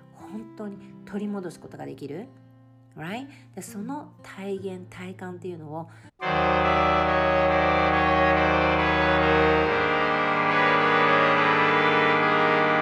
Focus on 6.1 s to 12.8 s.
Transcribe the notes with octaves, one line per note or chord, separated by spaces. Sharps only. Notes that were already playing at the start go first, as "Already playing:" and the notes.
D#2 D#3 F#3 C5 D5
D5 E5
C#5 D#5
C5 D5
C#5 D#5
C5 D5
B4 C#5
A#4 C5
G#2 D#3 G3 A#3 D4
B4 C#5
B4 C#5
C#5 D#5
A4 B4
G#4 A#4